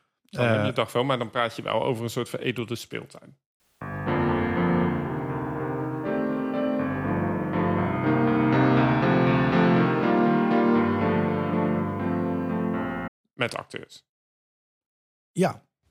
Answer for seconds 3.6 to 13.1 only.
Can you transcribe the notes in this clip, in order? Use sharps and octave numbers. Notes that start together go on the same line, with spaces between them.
G1
F2 D3 F3 A#3
G1
F2 D3 F3 A#3
D2
C3 D#3
D2
C3 D#3
D#3
A3 C4 G4 D5
D#3
A3 C4 G4 D5
G1
G2 F3 A3 D#4
G1
G2 F3 A3 D#4
C2
C3 D#3 A#3 D#4
C2
C3 D#3 A#3 D#4
D2
C3 F3 A3
D2
C3 F3 A3
D#3
G3 A#3 F4
D#3
G3 A#3 F4
G2
D3 F3 A3 D4
G2
D3 F3 A3 D4
G2
F3 A3 C4
G2
F3 A3 C4
A#1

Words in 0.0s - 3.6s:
Dan heb je toch wel, maar dan praat je wel over een soort veredelde speeltuin.